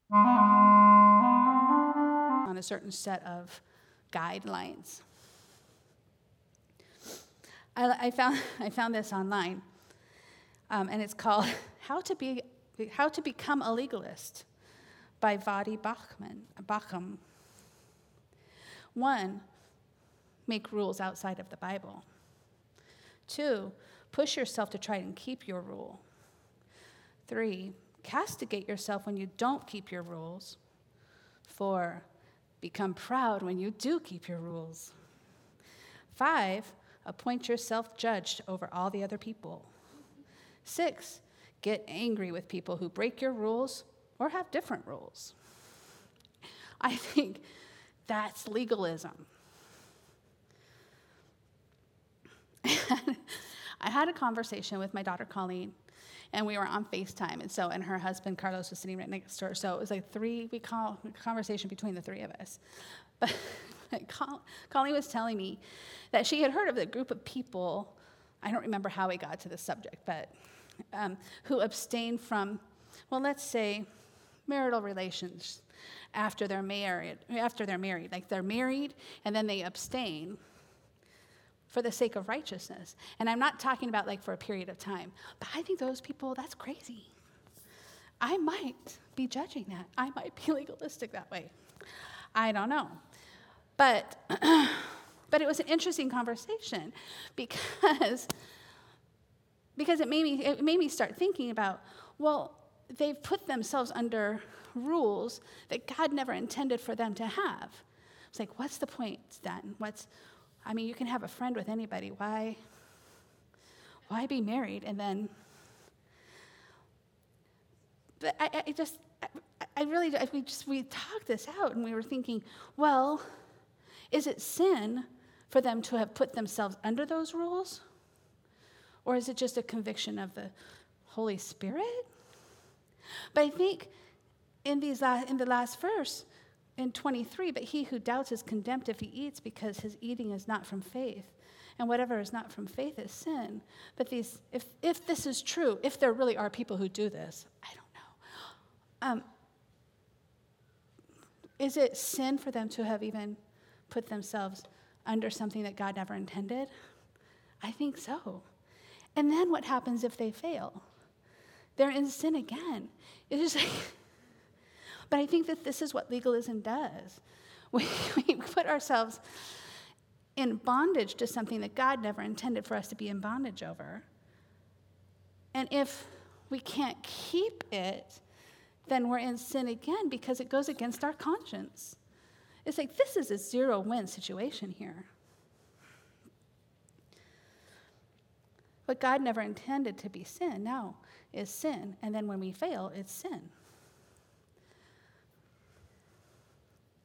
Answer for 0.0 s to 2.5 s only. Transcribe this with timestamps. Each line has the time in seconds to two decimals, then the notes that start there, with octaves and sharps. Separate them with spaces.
0.12 G#3
0.24 B3
0.37 G#3
1.21 B3
1.45 C4
1.69 D4
1.93 D4
2.29 C4